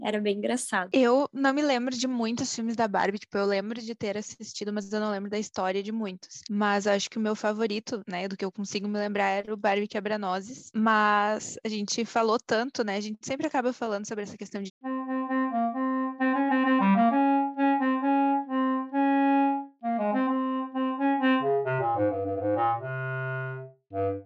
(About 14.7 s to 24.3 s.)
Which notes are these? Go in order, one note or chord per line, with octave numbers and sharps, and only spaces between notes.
C4
C4
C4
A#3
C4
C4
C#4
C4
C4
G3
A#3
C#4
C#4
C4
C#4
C4
C#4
A#3
G#3
C4
C4
C4
C#4
C4
C#3
C3
A#2
G#2
G2
G2
G2
G#2
A#2
C3
G2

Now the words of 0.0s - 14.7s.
Era bem engraçado. Eu não me lembro de muitos filmes da Barbie, tipo, eu lembro de ter assistido, mas eu não lembro da história de muitos. Mas acho que o meu favorito, né, do que eu consigo me lembrar era o Barbie Quebra-Nozes. Mas a gente falou tanto, né, a gente sempre acaba falando sobre essa questão de